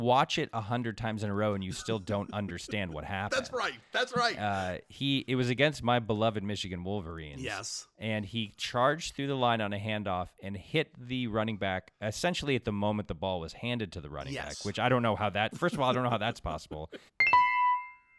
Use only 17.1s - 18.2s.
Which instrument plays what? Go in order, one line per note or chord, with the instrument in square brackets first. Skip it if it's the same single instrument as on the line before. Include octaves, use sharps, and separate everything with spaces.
[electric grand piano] C7
E7
B5